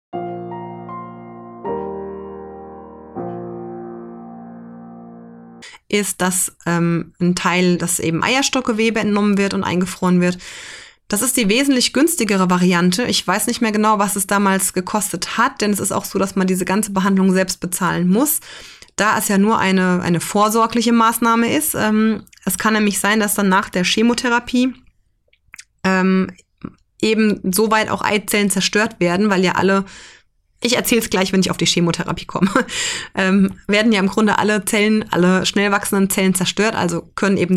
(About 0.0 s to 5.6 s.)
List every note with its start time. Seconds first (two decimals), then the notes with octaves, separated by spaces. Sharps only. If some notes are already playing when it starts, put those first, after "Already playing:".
0.13 A#1 A#2 F3 F5
0.51 A#5
0.89 C6
1.64 D#2 D#3 G3 A#5
3.15 A#1 A#2 F3